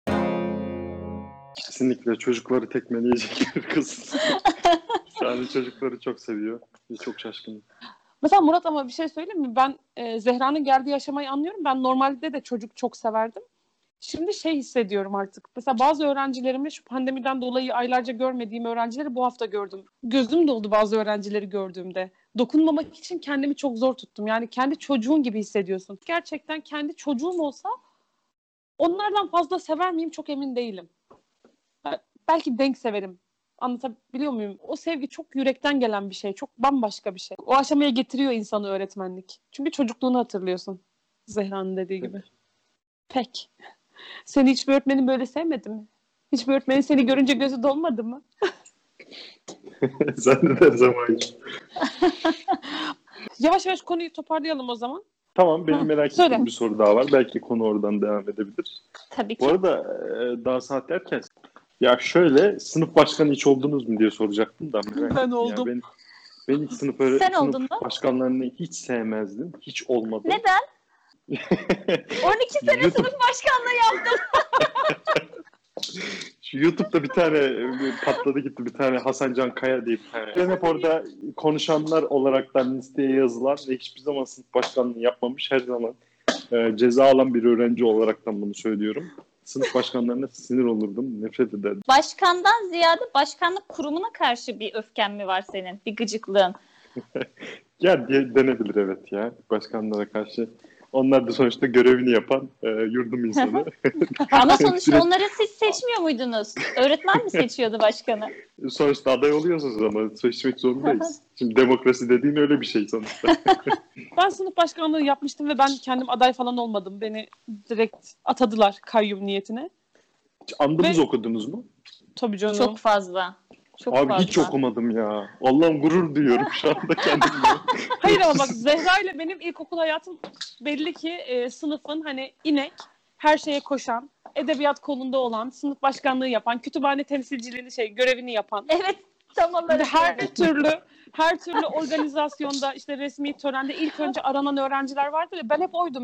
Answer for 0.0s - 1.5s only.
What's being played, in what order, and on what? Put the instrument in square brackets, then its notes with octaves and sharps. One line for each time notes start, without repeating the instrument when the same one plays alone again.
[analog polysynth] F2 G#3 [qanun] C#3 C5